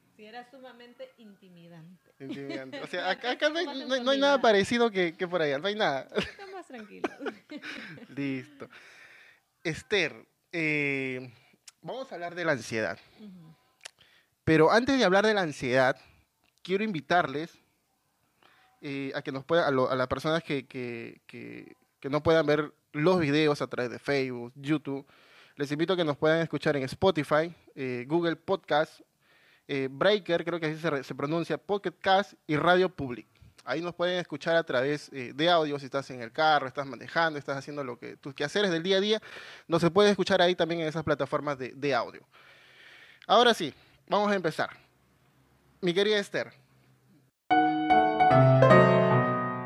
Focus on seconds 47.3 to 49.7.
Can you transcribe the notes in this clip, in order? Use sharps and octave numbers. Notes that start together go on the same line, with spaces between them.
D#3 F#5
A3 F#5
F#5
C3 E5
C5
F#3 A3 D#5
B2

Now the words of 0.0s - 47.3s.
Sí, era sumamente intimidante. Intimidante. O sea, acá, no, hay, no, hay, nada parecido que, que, por allá, no hay nada. Está más tranquilo. Listo. Esther, eh, vamos a hablar de la ansiedad. Pero antes de hablar de la ansiedad, quiero invitarles eh, a que nos puedan, a, las personas que, que, que, no puedan ver los videos a través de Facebook, YouTube, les invito a que nos puedan escuchar en Spotify, eh, Google Podcast, eh, Breaker, creo que así se, pronuncia, Pocket Cast y Radio Public. Ahí nos pueden escuchar a través eh, de audio, si estás en el carro, estás manejando, estás haciendo lo que tus quehaceres del día a día, nos se puede escuchar ahí también en esas plataformas de, audio. Ahora sí, vamos a empezar. Mi querida Esther,